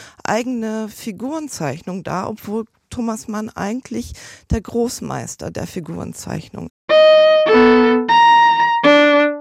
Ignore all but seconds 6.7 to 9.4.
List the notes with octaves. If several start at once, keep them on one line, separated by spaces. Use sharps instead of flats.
D#5
B3 A4
A#5
D4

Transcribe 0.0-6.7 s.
eigene Figurenzeichnung da, obwohl Thomas Mann eigentlich der Großmeister der Figurenzeichnung